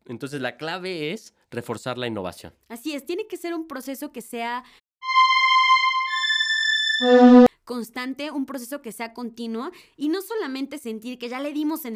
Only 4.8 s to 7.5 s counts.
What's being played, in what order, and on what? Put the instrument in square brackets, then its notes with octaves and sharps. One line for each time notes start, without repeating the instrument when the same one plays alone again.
[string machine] C6
A6
B3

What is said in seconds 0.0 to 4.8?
Entonces la clave es reforzar la innovación. Así es, tiene que ser un proceso que sea